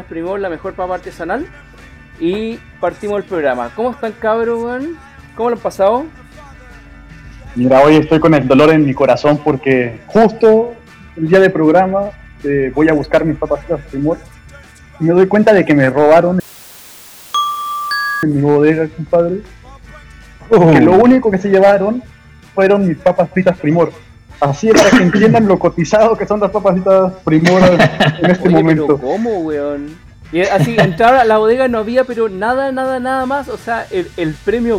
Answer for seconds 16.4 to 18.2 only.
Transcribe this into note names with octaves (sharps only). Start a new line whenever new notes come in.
D6
G#6